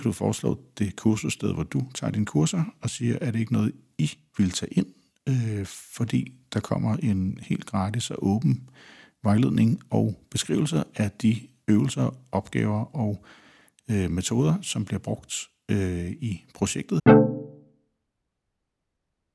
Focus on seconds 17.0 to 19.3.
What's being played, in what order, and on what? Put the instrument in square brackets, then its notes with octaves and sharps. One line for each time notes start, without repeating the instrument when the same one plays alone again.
[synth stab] B2 D3 A3 C4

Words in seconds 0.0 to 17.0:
kan du foreslå det kursussted, hvor du tager dine kurser, og siger, at det ikke noget, I vil tage ind, øh, fordi der kommer en helt gratis og åben vejledning og beskrivelser af de øvelser, opgaver og øh, metoder, som bliver brugt øh, i projektet